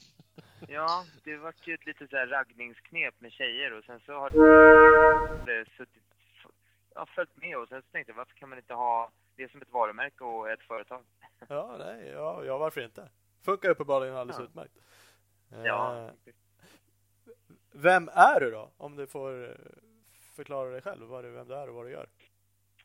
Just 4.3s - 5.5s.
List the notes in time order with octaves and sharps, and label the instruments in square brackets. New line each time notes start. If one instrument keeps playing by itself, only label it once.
[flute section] D#4 A#4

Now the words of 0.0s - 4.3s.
Ja, det var ju ett litet så här raggningsknep med tjejer och sen så har